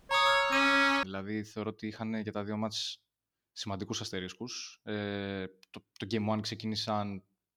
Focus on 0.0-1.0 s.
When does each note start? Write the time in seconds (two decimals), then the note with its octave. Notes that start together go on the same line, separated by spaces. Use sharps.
0.11 C#5 A#5 D#6
0.26 E6 F6
0.52 C#4 D6 D#7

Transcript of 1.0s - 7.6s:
Δηλαδή θεωρώ ότι είχαν για τα δύο μάτς σημαντικούς αστερίσκους. Ε, το, το Game 1 ξεκίνησαν